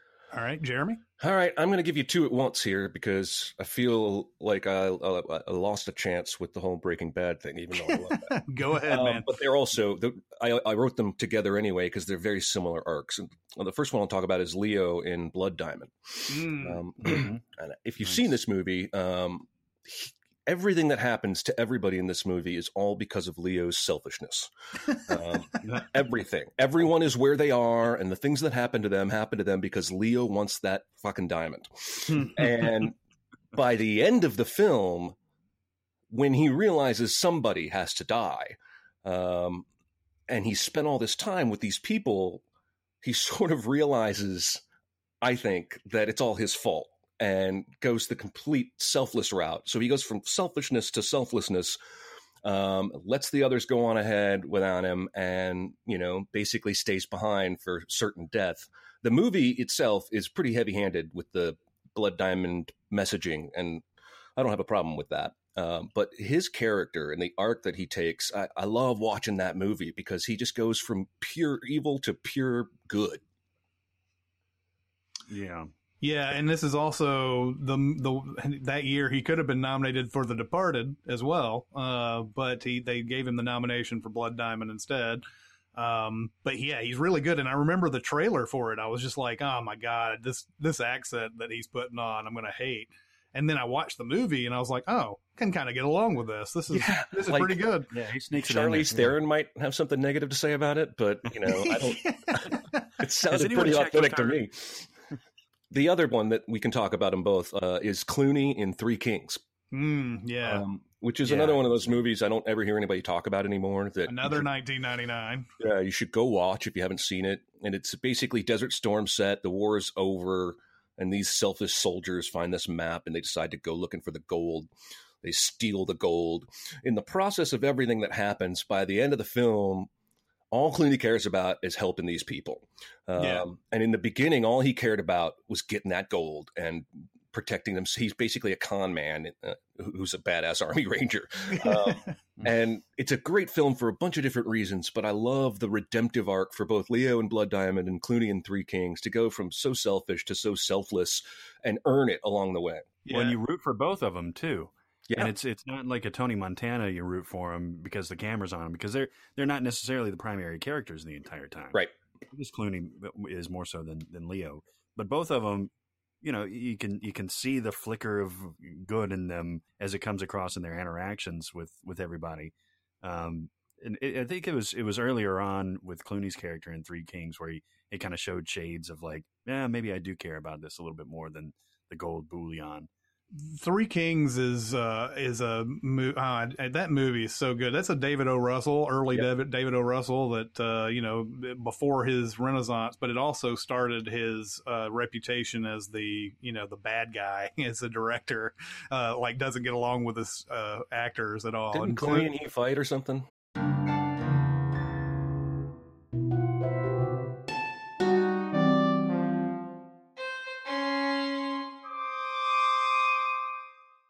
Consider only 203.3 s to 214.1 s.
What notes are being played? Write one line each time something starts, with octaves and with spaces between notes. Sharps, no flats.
F#1 G3 A#3 D4 F6
D5 F#5 A5 F6 C7 C#7
E2 C#3 A#3
C#2 A6
B2 E4
F4 F#5
B4 C5 E5
F#4 G4
C3 F#4
A5
G3 D#4 F#4
E3 G3 C4 D5
F3
C5
C#4 C6
C5 D6 D#6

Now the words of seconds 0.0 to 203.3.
All right, Jeremy. All right, I'm going to give you two at once here because I feel like I, I, I, lost a chance with the whole Breaking Bad thing, even though I love that. Go ahead, um, man. But they're also the, I, I, wrote them together anyway because they're very similar arcs. And the first one I'll talk about is Leo in Blood Diamond. Mm. Um, and if you've nice. seen this movie, um, he, everything that happens to everybody in this movie is all because of Leo's selfishness. Um, everything. Everyone is where they are, and the things that happen to them happen to them because Leo wants that fucking diamond. and by the end of the film, when he realizes somebody has to die, um, and he spent all this time with these people, he sort of realizes, I think, that it's all his fault and goes the complete selfless route. So he goes from selfishness to selflessness, um, lets the others go on ahead without him, and you know basically stays behind for certain death. The movie itself is pretty heavy handed with the blood diamond messaging, and I don't have a problem with that. Um, but his character and the arc that he takes, I, I love watching that movie because he just goes from pure evil to pure good. Yeah. Yeah, and this is also the the that year he could have been nominated for The Departed as well, uh, but he they gave him the nomination for Blood Diamond instead. Um, but yeah, he's really good, and I remember the trailer for it. I was just like, oh my god, this this accent that he's putting on, I'm gonna hate. And then I watched the movie, and I was like, oh, can kind of get along with this. This is yeah, this is like, pretty good. Yeah, he sneaks Charlize Theron might have something negative to say about it, but you know, I don't. it sounded pretty authentic to me. The other one that we can talk about them both uh, is Clooney in Three Kings. Mm, yeah. Um, which is yeah. another one of those movies I don't ever hear anybody talk about anymore. That another should, 1999. Yeah, you should go watch if you haven't seen it. And it's basically Desert Storm set. The war is over, and these selfish soldiers find this map and they decide to go looking for the gold. They steal the gold. In the process of everything that happens, by the end of the film, all Clooney cares about is helping these people. Um, yeah. And in the beginning, all he cared about was getting that gold and protecting them. So he's basically a con man uh, who's a badass army ranger. Um, and it's a great film for a bunch of different reasons, but I love the redemptive arc for both Leo and Blood Diamond and Clooney and Three Kings to go from so selfish to so selfless and earn it along the way. Yeah. When you root for both of them too. Yeah. And it's it's not like a Tony Montana you root for him because the camera's on him because they're they're not necessarily the primary characters the entire time. Right. This Clooney is more so than than Leo, but both of them you know you can you can see the flicker of good in them as it comes across in their interactions with with everybody. Um, and it, I think it was it was earlier on with Clooney's character in Three Kings where he it kind of showed shades of like, yeah, maybe I do care about this a little bit more than the gold bullion. Three Kings is uh, is a mo- uh, that movie is so good. That's a David O. Russell, early yep. David David O. Russell that uh, you know before his renaissance, but it also started his uh, reputation as the you know the bad guy as a director. Uh, like doesn't get along with his uh, actors at all. Didn't and Clooney, and he fight or something?